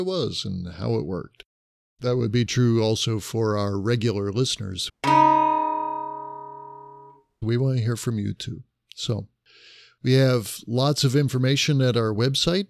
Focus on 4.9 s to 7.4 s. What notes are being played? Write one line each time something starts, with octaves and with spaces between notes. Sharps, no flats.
C#3 D#4